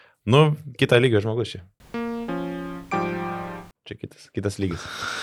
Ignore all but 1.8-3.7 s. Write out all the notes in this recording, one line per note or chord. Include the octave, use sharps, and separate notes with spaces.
A#3
F3 C#4
G#2 F3 G3 G5 D6 D7